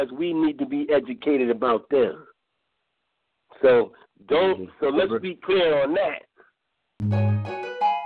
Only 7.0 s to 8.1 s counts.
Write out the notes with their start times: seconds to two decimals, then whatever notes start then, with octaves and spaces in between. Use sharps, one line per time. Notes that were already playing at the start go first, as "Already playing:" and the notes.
Already playing: G#2
7.11 F#4 C#5 G#5
7.28 D#4
7.45 F#4 C#5 G#5
7.63 B4
7.81 F5 G#5 B5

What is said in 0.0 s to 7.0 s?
as we need to be educated about them. So don't. Mm-hmm. So let's be clear on that.